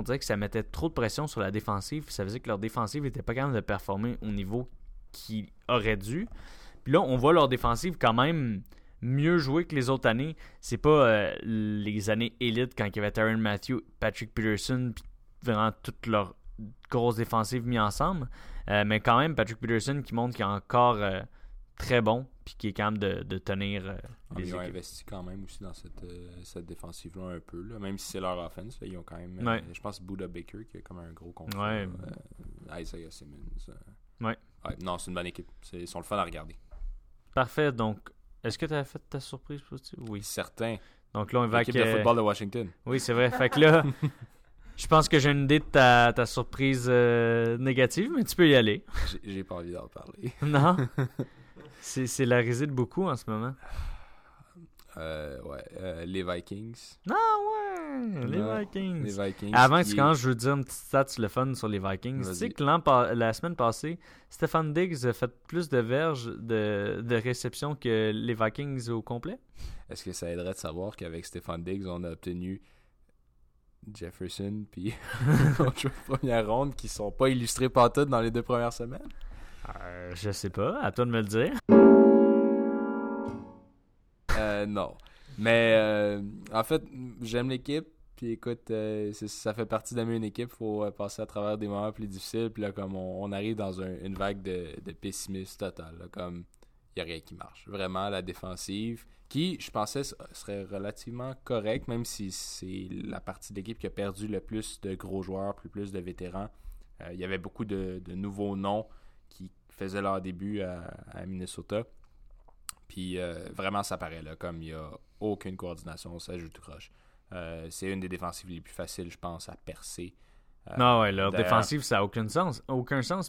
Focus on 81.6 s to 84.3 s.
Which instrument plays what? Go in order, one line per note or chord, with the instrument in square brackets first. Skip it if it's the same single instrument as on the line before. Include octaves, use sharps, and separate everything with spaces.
[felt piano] G3 A3 A#3 C#4 E4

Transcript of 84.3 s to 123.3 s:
Euh, non. Mais euh, en fait, j'aime l'équipe. Puis écoute, euh, ça fait partie d'aimer une équipe. faut euh, passer à travers des moments plus difficiles. Puis là, comme on, arrive dans un- une vague de, pessimisme total. comme il n'y a rien qui marche. Vraiment, la défensive, qui, je pensais, serait relativement correcte, même si c'est la partie de l'équipe qui a perdu le plus de gros joueurs, plus, plus de vétérans. Euh, il y avait beaucoup de, nouveaux noms qui faisaient leur début à, à Minnesota. Puis euh, vraiment, ça paraît là, comme il n'y a aucune coordination, ça joue tout croche. Euh, c'est une des défensives les plus faciles, je pense, à percer. Euh, Non, ouais, leur défensive, ça n'a aucun sens. Aucun sens.